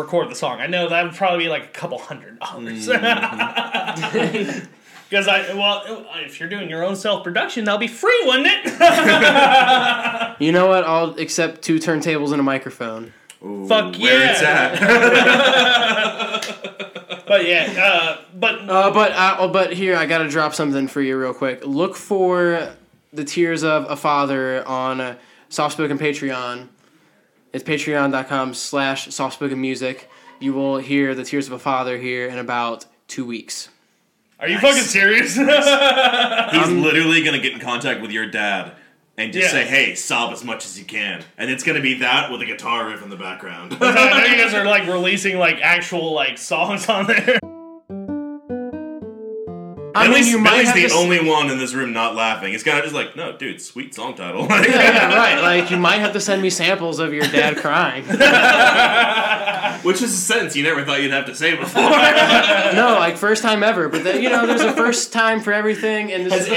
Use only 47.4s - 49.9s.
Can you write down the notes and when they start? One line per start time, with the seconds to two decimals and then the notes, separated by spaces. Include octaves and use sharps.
47.43 E4
47.90 G3
48.08 D4
48.49 B3
48.73 D#4
49.02 A3
49.47 F3
49.77 D3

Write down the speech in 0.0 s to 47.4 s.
record the song. I know that would probably be like a couple hundred dollars. Mm-hmm. Because I, well, if you're doing your own self production, that'll be free, wouldn't it? you know what? I'll accept two turntables and a microphone. Ooh, fuck where yeah. it's at. But yeah, uh, but Uh, but uh, oh, but here I gotta drop something for you real quick. Look for the Tears of a Father on uh, Softspoken Patreon. It's patreon.com slash softspoken music. You will hear the Tears of a Father here in about two weeks. are you fucking serious? He's literally going to get in contact with your dad and just Yeah. say, hey, sob as much as you can. And it's going to be that with a guitar riff in the background. I know you guys are like releasing like actual like songs on there.